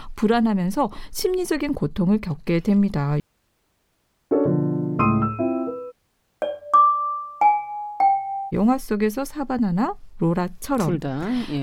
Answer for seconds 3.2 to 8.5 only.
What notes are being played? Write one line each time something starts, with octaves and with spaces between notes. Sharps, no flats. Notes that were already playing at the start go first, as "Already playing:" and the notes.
C#4 D4 F#4 A4 C#5
B2 D3 F3 B3
C#2 A2 C6 D#6 E6 D#7
E6
C4 E4 F4
B4
D5
D6
G#5
G5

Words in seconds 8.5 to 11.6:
영화 속에서 사바나나 로라처럼. 예.